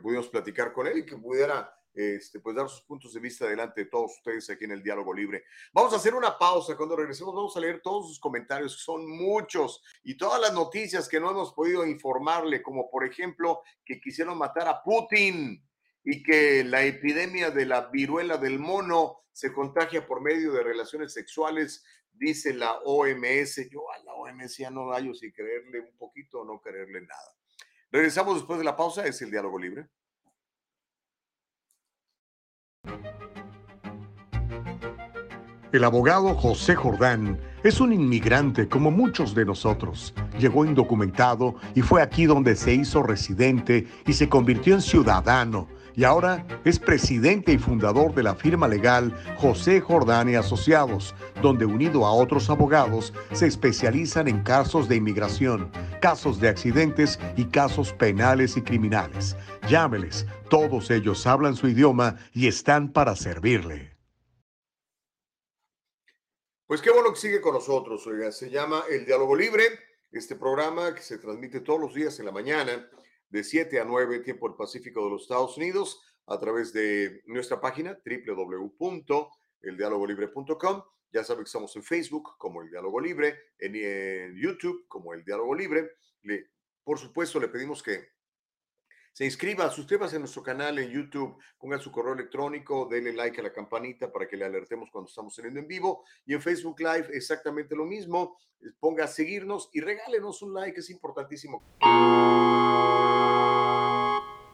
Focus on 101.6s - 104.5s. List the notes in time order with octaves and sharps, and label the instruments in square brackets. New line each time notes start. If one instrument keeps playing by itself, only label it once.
[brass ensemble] B2 [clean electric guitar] F4 A#5 [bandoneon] G#4 C6 C#6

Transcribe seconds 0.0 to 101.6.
pudimos platicar con él y que pudiera este, pues dar sus puntos de vista delante de todos ustedes aquí en el Diálogo Libre. Vamos a hacer una pausa. Cuando regresemos vamos a leer todos sus comentarios, que son muchos, y todas las noticias que no hemos podido informarle, como por ejemplo que quisieron matar a Putin y que la epidemia de la viruela del mono se contagia por medio de relaciones sexuales, dice la OMS. Yo a la OMS ya no hallo si creerle un poquito o no creerle nada. Regresamos después de la pausa, es el diálogo libre. El abogado José Jordán es un inmigrante como muchos de nosotros. Llegó indocumentado y fue aquí donde se hizo residente y se convirtió en ciudadano y ahora es presidente y fundador de la firma legal José Jordán y Asociados, donde unido a otros abogados se especializan en casos de inmigración, casos de accidentes y casos penales y criminales. Llámeles, todos ellos hablan su idioma y están para servirle. Pues qué bueno que sigue con nosotros, oiga, se llama El Diálogo Libre, este programa que se transmite todos los días en la mañana de 7 a 9, tiempo del Pacífico de los Estados Unidos, a través de nuestra página www.eldialogolibre.com. Ya saben que estamos en Facebook como El Diálogo Libre, en, YouTube como El Diálogo Libre. Le, por supuesto, le pedimos que se inscriba, suscríbase a nuestro canal en YouTube, ponga su correo electrónico, denle like a la campanita para que le alertemos cuando estamos saliendo en vivo. Y en Facebook Live exactamente lo mismo. Ponga a seguirnos y regálenos un like. Es importantísimo